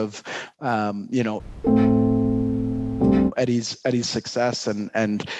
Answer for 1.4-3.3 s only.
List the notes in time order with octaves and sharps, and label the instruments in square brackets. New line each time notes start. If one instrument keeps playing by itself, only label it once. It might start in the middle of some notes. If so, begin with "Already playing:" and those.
[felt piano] A2 A3 C4 A4
D2 D3 G3 C4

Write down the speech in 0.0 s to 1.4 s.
of um, you know